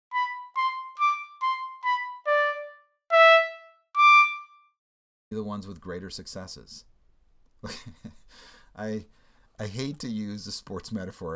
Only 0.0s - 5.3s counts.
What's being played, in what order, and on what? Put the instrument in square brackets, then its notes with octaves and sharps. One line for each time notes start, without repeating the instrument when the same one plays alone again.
[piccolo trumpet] B5
C6
D6
C6
B5
D5
E5
D6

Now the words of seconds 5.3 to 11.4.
the ones with greater successes. I I hate to use the sports metaphor